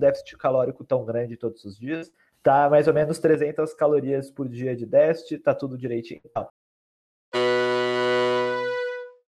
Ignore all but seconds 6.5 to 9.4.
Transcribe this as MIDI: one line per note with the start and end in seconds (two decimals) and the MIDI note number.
7.34 8.73 47
7.34 9.16 71